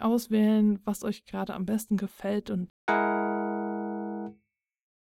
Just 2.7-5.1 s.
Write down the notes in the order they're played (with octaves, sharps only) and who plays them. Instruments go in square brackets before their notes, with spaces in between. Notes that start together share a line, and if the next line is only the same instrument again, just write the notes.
[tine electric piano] G#3 E4 G#4 A#4 F#5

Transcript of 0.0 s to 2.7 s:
auswählen, was euch gerade am besten gefällt und